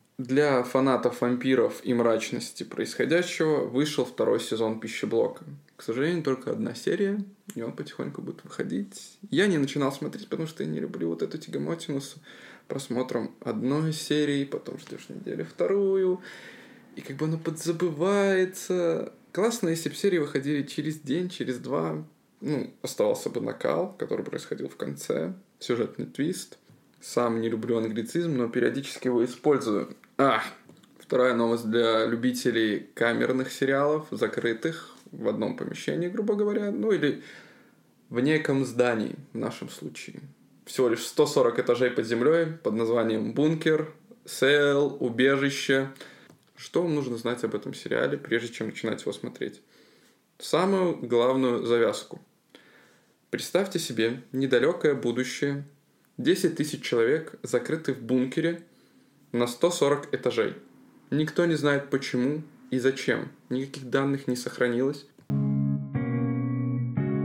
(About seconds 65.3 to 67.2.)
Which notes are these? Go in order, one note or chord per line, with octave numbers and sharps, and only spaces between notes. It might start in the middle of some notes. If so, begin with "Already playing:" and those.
Already playing: C#3 G#3 C#4
B2 A#3 C#4
C#3 G#3 C#4 F#4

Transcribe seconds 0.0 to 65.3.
Для фанатов вампиров и мрачности происходящего вышел второй сезон пищеблока. К сожалению, только одна серия, и он потихоньку будет выходить. Я не начинал смотреть, потому что я не люблю вот эту тягомотину с просмотром одной серии, потом ждешь неделю вторую, и как бы оно подзабывается. Классно, если бы серии выходили через день, через два. Ну, оставался бы накал, который происходил в конце, сюжетный твист. Сам не люблю англицизм, но периодически его использую. А, вторая новость для любителей камерных сериалов, закрытых в одном помещении, грубо говоря, ну или в неком здании в нашем случае. Всего лишь 140 этажей под землей под названием «Бункер», «Сейл», «Убежище». Что вам нужно знать об этом сериале, прежде чем начинать его смотреть? Самую главную завязку. Представьте себе недалекое будущее. 10 тысяч человек закрыты в бункере– на 140 этажей. Никто не знает почему и зачем. Никаких данных не сохранилось.